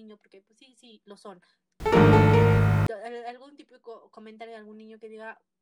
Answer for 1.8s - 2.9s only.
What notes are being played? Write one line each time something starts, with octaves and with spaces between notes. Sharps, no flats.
A4
G#1 G#2 F3 A3 D4 A#4
A4
A#4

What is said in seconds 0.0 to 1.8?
niño, porque pues sí, sí, lo son.